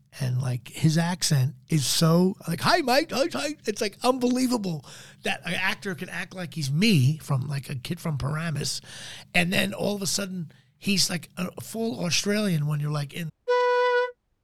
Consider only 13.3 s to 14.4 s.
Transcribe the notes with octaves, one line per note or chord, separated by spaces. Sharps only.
B4